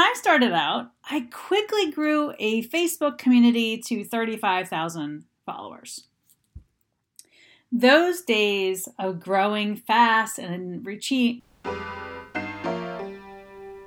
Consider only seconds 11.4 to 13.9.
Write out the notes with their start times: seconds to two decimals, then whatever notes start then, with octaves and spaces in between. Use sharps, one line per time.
11.65 F2 G3 G#3 B4 D6
12.35 G2 B3 D#4 G6 C7 E7
12.64 F3 A#3 F4 A#4 C#5 E5
12.99 G3